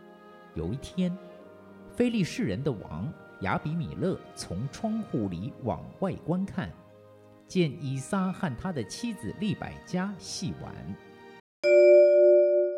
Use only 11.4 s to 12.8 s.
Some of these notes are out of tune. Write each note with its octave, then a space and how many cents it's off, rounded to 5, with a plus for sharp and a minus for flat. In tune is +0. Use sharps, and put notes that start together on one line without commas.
F4 +45 D5 +0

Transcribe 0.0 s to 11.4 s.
有一天，非利士人的王亚比米勒从窗户里往外观看，见以撒和他的妻子利百加戏玩。